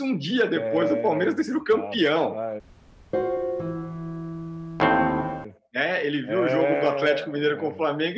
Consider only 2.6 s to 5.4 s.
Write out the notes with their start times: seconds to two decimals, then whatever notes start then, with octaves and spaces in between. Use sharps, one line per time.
3.13 F4 F#4 C5
3.59 E3
4.80 D#2 A2 C4